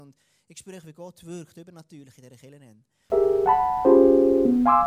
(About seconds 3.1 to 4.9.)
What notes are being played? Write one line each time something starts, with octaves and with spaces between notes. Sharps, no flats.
G4 G#4 A#4 E5
F#5 A5 B5
C#4 F4 G4 G#4 C5
B3
F5 G#5 C6 D6 E6